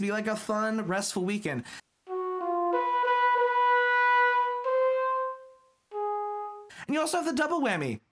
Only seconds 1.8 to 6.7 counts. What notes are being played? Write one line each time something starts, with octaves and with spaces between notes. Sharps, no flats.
F#4
F4
B4
B4
B4
C5
G#4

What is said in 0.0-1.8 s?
to be like a fun, restful weekend.